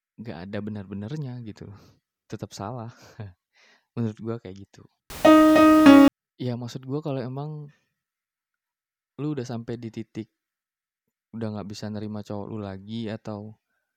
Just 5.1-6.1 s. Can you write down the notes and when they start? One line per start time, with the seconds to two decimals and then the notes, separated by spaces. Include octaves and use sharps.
5.25 D#4
5.56 D#4
5.86 C#4